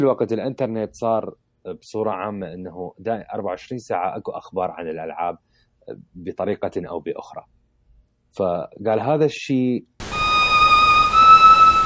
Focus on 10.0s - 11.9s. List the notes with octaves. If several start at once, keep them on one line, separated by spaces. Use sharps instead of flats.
D#6
E6